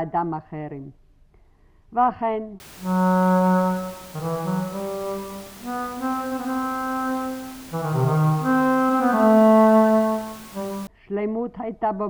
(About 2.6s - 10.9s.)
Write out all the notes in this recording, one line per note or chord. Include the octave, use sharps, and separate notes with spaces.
F#3
D#3
E3
F#3
G3
B3
C4
C4
B3
C4
E3
D#3
C3
D#3
C4
C4
B3
A3
G3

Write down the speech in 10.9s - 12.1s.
שלמות הייתה בו